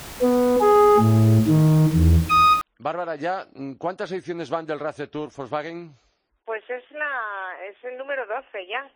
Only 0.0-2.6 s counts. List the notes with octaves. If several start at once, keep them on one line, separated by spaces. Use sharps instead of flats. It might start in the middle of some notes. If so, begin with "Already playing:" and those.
B3
G#4
A2
D#3
E2
D#6